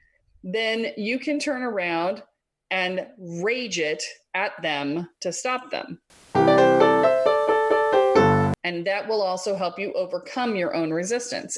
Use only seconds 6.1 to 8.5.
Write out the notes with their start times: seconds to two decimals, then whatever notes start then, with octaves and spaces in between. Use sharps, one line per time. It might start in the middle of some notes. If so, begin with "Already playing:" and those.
6.35 C2 C3 E3 G4
6.47 D5
6.58 G4 C5
6.80 A4 D5
7.03 C5 E5
7.26 A4 D5
7.47 A4 D5
7.70 A4 D5
7.93 G4 C5
8.15 G1 G2 D3 A4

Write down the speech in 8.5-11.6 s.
And that will also help you overcome your own resistance.